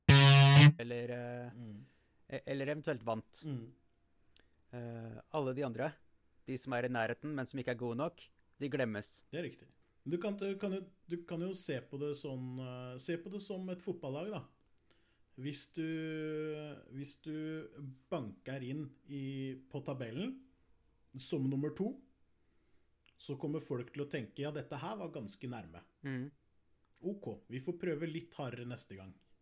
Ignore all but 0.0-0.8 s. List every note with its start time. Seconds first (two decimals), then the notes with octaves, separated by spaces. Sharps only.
0.10 C#3
0.56 D3